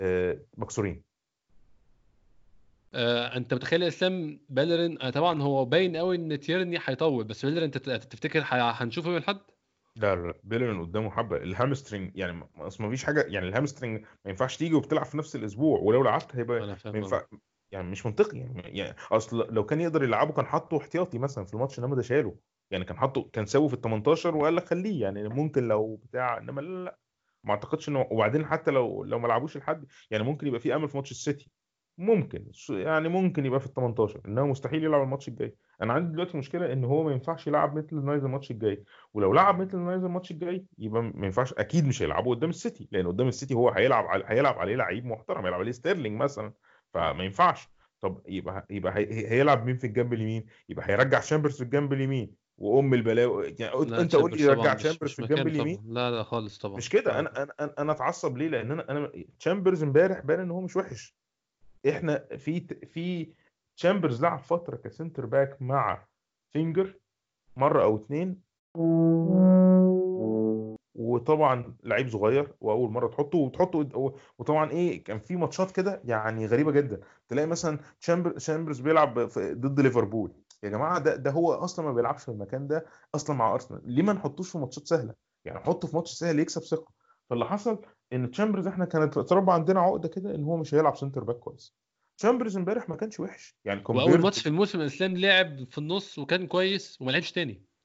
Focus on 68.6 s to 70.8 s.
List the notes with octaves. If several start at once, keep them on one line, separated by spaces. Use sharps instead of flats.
E3
F#3
A2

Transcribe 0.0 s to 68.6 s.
مكسورين. آه، انت متخيل يا اسلام بيلرين آه، طبعا هو باين قوي إن تيرني هيطول بس بيلرين انت تفتكر هنشوفه يوم الاحد؟ لا لا بيلرين قدامه حبة. ال hamstring يعني ما- أصل ما فيش حاجة يعني ال hamstring ما ينفعش تيجي وبتلعب في نفس الأسبوع ولو لعبت هيبقى ما ينفع يعني مش منطقي يعني, يعني أصل لو كان يقدر يلعبه كان حطه احتياطي مثلا في الماتش إنما ده شاله يعني كان حطه كان ساوى في ال 18 وقال لك خليه يعني ممكن لو بتاع إنما لا لا ما أعتقدش إنه وبعدين حتى لو لو ما لعبوش لحد يعني ممكن يبقى في أمل في ماتش السيتي. ممكن يعني ممكن يبقى في ال 18 انما مستحيل يلعب الماتش الجاي. أنا عندي دلوقتي مشكلة إن هو ما ينفعش يلعب ميتلاند نايلز الماتش الجاي. ولو لعب ميتلاند نايلز الماتش الجاي يبقى ما ينفعش أكيد مش هيلعبه قدام السيتي لأن قدام السيتي هو هيلعب على هيلعب عليه لعيب محترم هيلعب عليه ستيرلينج مثلا فما ينفعش. طب يبقى يبقى هي- هيلعب مين في الجنب اليمين؟ يبقى هيرجع شامبرز في الجنب اليمين. وأم البلاوي. يعني لا، أنت قول لي تشامبرز طبعاً يرجع مش- شامبرز مش في الجنب اليمين. لا لا خالص طبعا. مش كده؟ أنا أنا أنا أتعصب ليه؟ لأن أنا أنا تشامبرز امبارح بان إن هو مش وحش. إحنا في في تشامبرز لعب فترة ك centre back مع فينجر مرة أو اتنين